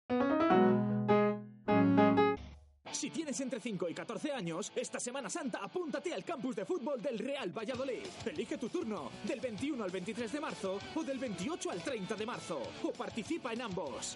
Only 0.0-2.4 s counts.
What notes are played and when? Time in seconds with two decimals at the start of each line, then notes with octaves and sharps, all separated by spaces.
0.10 B3
0.20 C#4
0.30 D#4
0.40 E4
0.50 B2 F#3 G#3 B3 F#4
1.08 G#3 G#4
1.67 A2 F#3 G#3 C#4 G#4
1.97 G#3 G#4
2.17 G#4